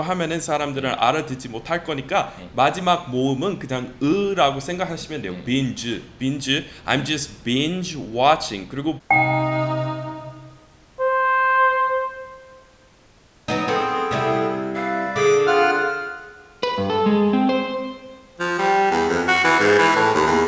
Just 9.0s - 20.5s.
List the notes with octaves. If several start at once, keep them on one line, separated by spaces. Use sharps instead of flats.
C3 D#4 G5
C5
F#3 B3 D#4 G#5
B3 C4 G#4 A4 G5
C3 G3 E4
B4 D5 E5 F5
D3 G#4 D6
C4 F4 F5 F#5 F6
B4
G2
A4
G#3
C4
C5
F3
G3
E2
F2
F#4
E3
G#2
E3
A2
D#2
E2